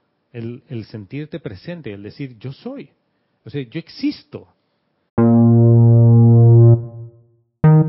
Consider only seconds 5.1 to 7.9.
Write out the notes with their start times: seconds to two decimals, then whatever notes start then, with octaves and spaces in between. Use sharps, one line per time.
5.18 A#2
7.64 D#3